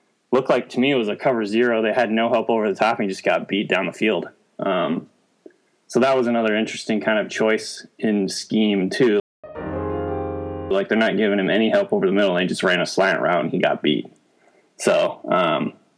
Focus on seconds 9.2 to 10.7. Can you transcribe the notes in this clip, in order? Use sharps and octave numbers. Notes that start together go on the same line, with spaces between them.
D#5
F2 D#3 G3 A#4 D5
G#4 C5
F4
G4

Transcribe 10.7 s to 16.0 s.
Like they're not giving him any help over the middle. They just ran a slant route and he got beat. So um,